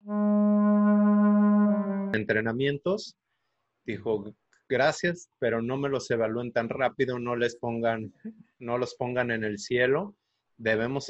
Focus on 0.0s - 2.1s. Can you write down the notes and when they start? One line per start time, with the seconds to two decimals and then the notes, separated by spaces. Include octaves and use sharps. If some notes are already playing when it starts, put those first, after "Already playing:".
0.04 G#3
1.67 G3
1.87 G3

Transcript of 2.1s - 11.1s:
entrenamientos. Dijo, gracias, pero no me los evalúen tan rápido, no les pongan, no los pongan en el cielo. Debemos